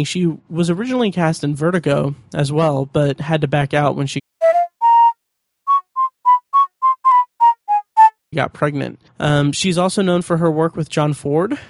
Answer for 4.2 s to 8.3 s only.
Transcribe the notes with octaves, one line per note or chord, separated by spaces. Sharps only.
E5
F5
A#5
C#6
C6
B5
C#6
C6
C6
B5
A#5
G#5
A5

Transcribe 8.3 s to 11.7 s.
got pregnant. Um, she's also known for her work with John Ford.